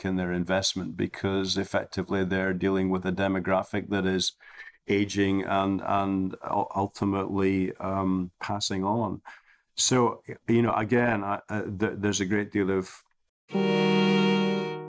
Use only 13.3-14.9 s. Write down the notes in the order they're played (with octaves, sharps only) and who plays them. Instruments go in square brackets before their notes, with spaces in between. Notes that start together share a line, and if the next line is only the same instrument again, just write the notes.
[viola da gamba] D#3 F#4 A#4 [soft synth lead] G3